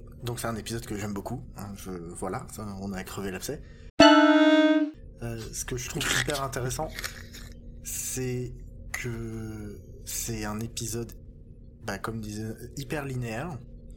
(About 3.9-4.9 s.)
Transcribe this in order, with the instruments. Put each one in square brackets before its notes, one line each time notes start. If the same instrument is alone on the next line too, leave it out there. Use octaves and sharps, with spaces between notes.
[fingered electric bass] D4 [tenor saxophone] D#4 [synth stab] E5 A5 F#6